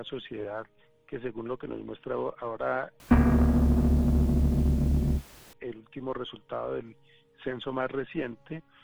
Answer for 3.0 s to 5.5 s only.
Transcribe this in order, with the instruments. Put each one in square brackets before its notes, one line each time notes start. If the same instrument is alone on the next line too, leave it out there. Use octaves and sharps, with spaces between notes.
[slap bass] D1 C#2 A#3 B3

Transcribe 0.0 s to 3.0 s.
sociedad que según lo que nos muestra ahora